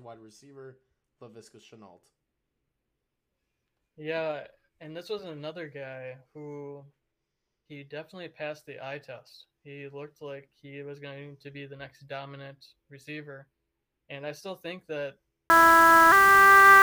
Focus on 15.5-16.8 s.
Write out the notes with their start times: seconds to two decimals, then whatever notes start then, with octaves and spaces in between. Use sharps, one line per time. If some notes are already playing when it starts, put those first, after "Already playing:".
Already playing: E4
16.12 G4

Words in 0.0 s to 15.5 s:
wide receiver, Laviska Shenault. Yeah, and this was another guy who he definitely passed the eye test. He looked like he was going to be the next dominant receiver. And I still think that